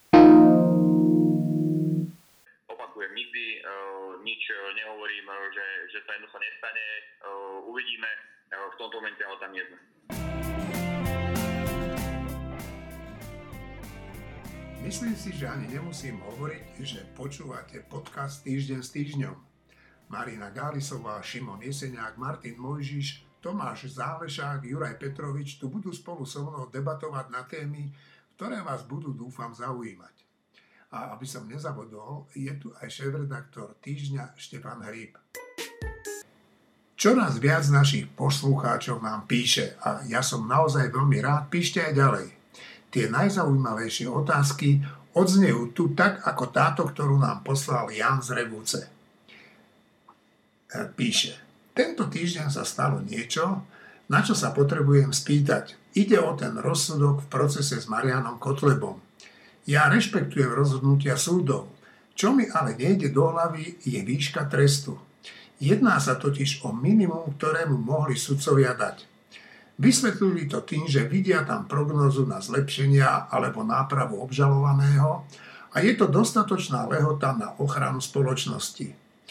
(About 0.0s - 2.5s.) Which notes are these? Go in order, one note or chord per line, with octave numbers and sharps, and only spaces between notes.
D#3 F3 A#3 D#4 F4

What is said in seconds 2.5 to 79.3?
opakujem, nikdy nič nehovorím, že, že sa jedno sa nestane. Uvidíme, v tomto momente ale tam nie sme. Myslím si, že ani nemusím hovoriť, že počúvate podcast Týždeň s týždňom. Marina Gálisová, Šimon Jeseniak, Martin Mojžiš, Tomáš Zálešák, Juraj Petrovič tu budú spolu so mnou debatovať na témy, ktoré vás budú, dúfam, zaujímať. A aby som nezabudol, je tu aj šéf-redaktor Týždňa Štefan Hríb. Čoraz viac našich poslucháčov nám píše a ja som naozaj veľmi rád, píšte aj ďalej. Tie najzaujímavejšie otázky odznejú tu tak, ako táto, ktorú nám poslal Jan z Revúce. E, píše, tento týždeň sa stalo niečo, na čo sa potrebujem spýtať. Ide o ten rozsudok v procese s Marianom Kotlebom. Ja rešpektujem rozhodnutia súdov. Čo mi ale nejde do hlavy, je výška trestu. Jedná sa totiž o minimum, ktorému mohli sudcovia dať. Vysvetlili to tým, že vidia tam prognozu na zlepšenia alebo nápravu obžalovaného a je to dostatočná lehota na ochranu spoločnosti.